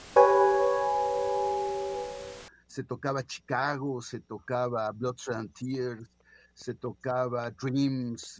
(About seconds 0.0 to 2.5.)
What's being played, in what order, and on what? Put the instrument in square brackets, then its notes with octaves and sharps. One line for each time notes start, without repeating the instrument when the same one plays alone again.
[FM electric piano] G4 B4 C#5 G#5